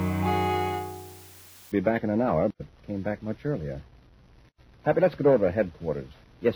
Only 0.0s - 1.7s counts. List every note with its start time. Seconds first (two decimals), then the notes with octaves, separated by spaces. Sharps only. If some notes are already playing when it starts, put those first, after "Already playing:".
Already playing: F#2 D#3 F#3
0.22 F#4 G#4